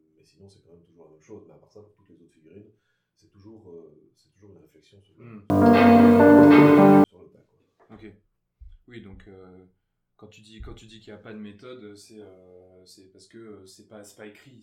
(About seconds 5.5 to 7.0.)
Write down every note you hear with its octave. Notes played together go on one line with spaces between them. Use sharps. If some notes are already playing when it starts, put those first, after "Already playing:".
Already playing: G1
A#3
A#3
A#3
D4
D3
D3
G3